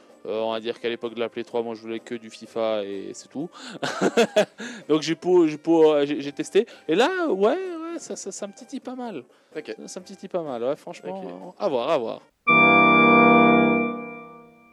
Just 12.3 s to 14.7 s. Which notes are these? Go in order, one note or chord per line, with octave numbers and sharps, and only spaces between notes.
G2 E3 A#3 D6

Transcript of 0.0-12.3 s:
euh, on va dire qu'à l'époque de la Play 3, moi je voulais que du FIFA et c'est tout. Donc j'ai j'ai testé. Et là, ouais, ouais ça, ça, ça me titille pas mal. Ça me titille pas mal, ouais, franchement. À voir, à voir.